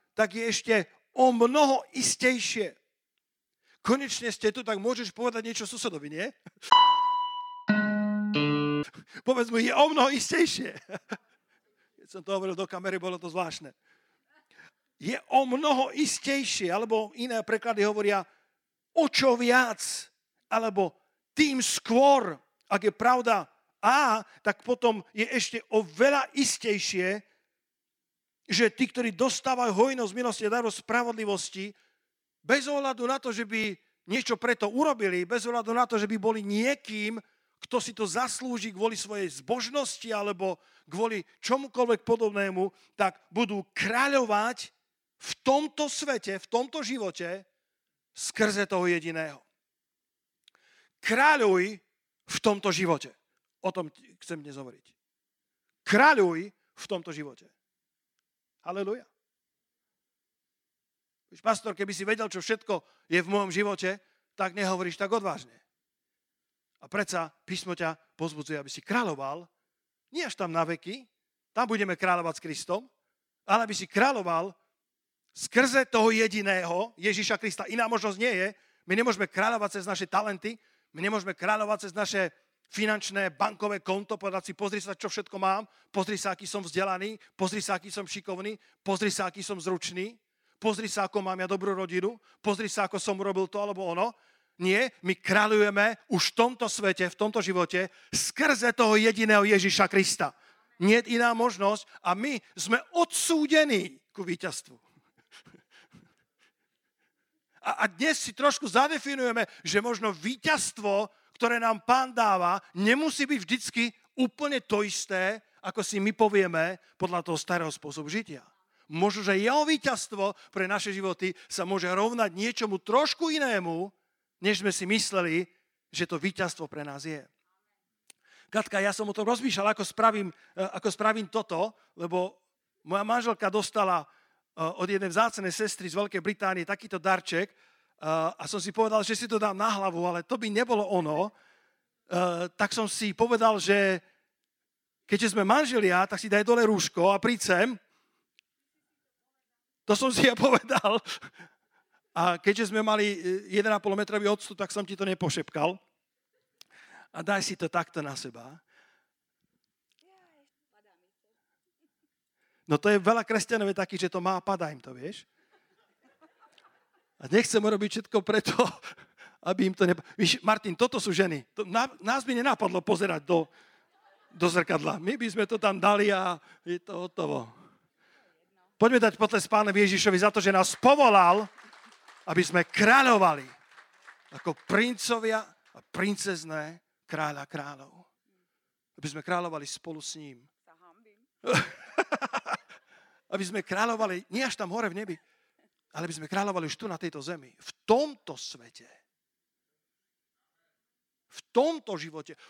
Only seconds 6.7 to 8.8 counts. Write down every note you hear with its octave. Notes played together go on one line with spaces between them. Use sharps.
B5
G#3
D3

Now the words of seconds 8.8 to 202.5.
Povedz mu, je o mnoho istejšie. Keď som to hovoril do kamery, bolo to zvláštne. Je o mnoho istejšie, alebo iné preklady hovoria o čo viac, alebo tým skôr, ak je pravda A, tak potom je ešte o veľa istejšie, že tí, ktorí dostávajú hojnosť milosti a darov spravodlivosti, bez ohľadu na to, že by niečo preto urobili, bez ohľadu na to, že by boli niekým, kto si to zaslúži kvôli svojej zbožnosti alebo kvôli čomukoľvek podobnému, tak budú kráľovať v tomto svete, v tomto živote skrze toho jediného. Kráľuj v tomto živote. O tom chcem dnes hovoriť. Kráľuj v tomto živote. Haleluja. Víš, pastor, keby si vedel, čo všetko je v môjom živote, tak nehovoríš tak odvážne. A predsa písmo ťa pozbudzuje, aby si kráľoval, nie až tam na veky, tam budeme kráľovať s Kristom, ale aby si kráľoval skrze toho jediného, Ježíša Krista. Iná možnosť nie je. My nemôžeme kráľovať cez naše talenty, my nemôžeme kráľovať cez naše finančné bankové konto, povedať si, pozri sa, čo všetko mám, pozri sa, aký som vzdelaný, pozri sa, aký som šikovný, pozri sa, aký som zručný pozri sa, ako mám ja dobrú rodinu, pozri sa, ako som urobil to alebo ono. Nie, my kráľujeme už v tomto svete, v tomto živote, skrze toho jediného Ježiša Krista. Nie je iná možnosť a my sme odsúdení ku víťazstvu. A, a dnes si trošku zadefinujeme, že možno víťazstvo, ktoré nám pán dáva, nemusí byť vždycky úplne to isté, ako si my povieme podľa toho starého spôsobu žitia. Možno, že jeho víťazstvo pre naše životy sa môže rovnať niečomu trošku inému, než sme si mysleli, že to víťazstvo pre nás je. Katka, ja som o tom rozmýšľal, ako spravím, e, ako spravím toto, lebo moja manželka dostala e, od jednej vzácenej sestry z Veľkej Británie takýto darček e, a som si povedal, že si to dám na hlavu, ale to by nebolo ono. Tak som si povedal, že keďže sme manželia, tak si daj dole rúško a príď sem to som si ja povedal. A keďže sme mali 1,5 e, metrový odstup, tak som ti to nepošepkal. A daj si to takto na seba. No to je veľa kresťanov je že to má a padá im to, vieš. A nechcem robiť všetko preto, aby im to ne... Víš, Martin, toto sú ženy. To, nás by nenápadlo pozerať do, do zrkadla. My by sme to tam dali a je to hotovo. Poďme dať potles pánovi Ježišovi za to, že nás povolal, aby sme kráľovali ako princovia a princezné kráľa kráľov. Aby sme kráľovali spolu s ním. aby sme kráľovali nie až tam hore v nebi, ale aby sme kráľovali už tu na tejto zemi. V tomto svete. V tomto živote.